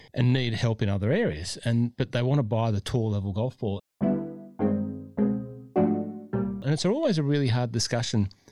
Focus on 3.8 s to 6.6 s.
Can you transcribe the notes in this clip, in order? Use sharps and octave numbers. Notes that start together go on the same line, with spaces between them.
D2 D3 G3 B3 E4
G2 D#3 G#3 C4
C#2 B2 G#3 C4
G#2 F3 A3 D4 F#4
C2 A#2 G3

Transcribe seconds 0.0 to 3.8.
and need help in other areas. And but they want to buy the tour level golf ball.